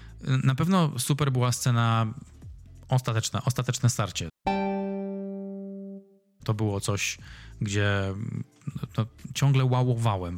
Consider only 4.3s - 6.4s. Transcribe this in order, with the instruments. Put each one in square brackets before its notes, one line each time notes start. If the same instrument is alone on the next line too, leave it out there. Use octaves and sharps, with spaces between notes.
[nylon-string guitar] G3 G5 A5